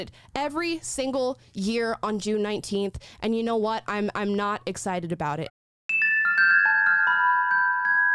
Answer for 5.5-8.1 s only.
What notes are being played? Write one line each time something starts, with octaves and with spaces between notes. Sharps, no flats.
E7
A6
F6
G6
G#6
A5
F6
B5
G6
G#6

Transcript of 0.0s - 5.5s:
it every single year on June 19th. And you know what? I'm I'm not excited about it.